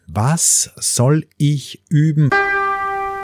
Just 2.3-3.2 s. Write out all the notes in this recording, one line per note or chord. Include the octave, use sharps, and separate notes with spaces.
G4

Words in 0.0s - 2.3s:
Was soll ich üben?